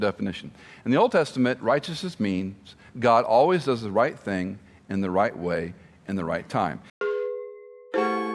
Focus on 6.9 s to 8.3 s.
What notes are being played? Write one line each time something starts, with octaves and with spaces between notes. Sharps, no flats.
G#4 B4
A3 E4 G4 G#4 C5 F#5 C#6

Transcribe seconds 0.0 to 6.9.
definition. In the Old Testament, righteousness means God always does the right thing in the right way in the right time.